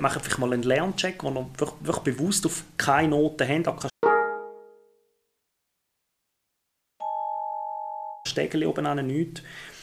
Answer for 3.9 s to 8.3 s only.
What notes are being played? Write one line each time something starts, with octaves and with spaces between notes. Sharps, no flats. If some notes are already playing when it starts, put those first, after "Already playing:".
G#4 A#4
D#5 G#5 A5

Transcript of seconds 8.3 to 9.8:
Stegel oben an, nichts.